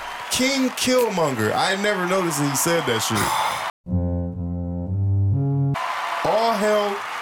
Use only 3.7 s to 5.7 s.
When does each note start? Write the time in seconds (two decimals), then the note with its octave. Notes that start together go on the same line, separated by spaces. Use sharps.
3.88 F2
4.37 F2
4.86 G2
5.34 C#3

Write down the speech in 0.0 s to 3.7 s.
King Killmonger. I never noticed that he said that shit.